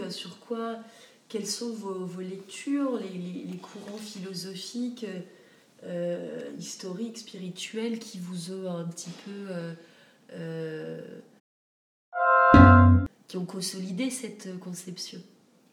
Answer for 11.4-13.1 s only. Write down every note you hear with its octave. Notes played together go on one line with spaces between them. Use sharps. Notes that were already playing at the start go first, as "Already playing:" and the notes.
C5 E5 F5
F#2 B3 C#4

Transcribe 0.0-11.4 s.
Sur quoi? Quelles sont vos, vos lectures, les, les, courants philosophiques, euh, historiques, spirituels qui vous ont un petit peu. Euh,